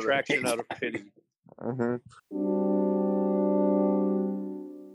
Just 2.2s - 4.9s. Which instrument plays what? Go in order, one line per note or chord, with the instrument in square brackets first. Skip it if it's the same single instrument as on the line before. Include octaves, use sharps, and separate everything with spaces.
[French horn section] G3 C4 D4 F#4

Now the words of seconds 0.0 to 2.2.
attraction out of pity. hmm